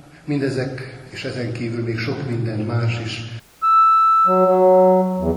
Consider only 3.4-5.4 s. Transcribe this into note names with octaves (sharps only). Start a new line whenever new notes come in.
E6
F#3
F#3
E2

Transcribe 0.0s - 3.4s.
mindezek, és ezen kívül még sok minden más is